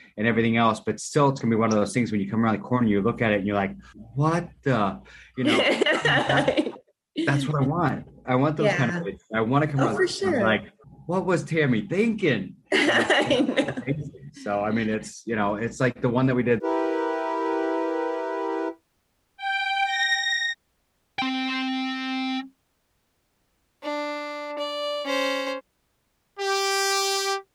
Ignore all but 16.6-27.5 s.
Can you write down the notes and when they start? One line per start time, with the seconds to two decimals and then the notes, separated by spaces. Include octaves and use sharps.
16.61 E4 G4 A#4 B4
19.37 G5
19.84 A#6
21.19 C4 G5
23.83 D4
24.59 D5
25.05 C#4 C5
26.40 G4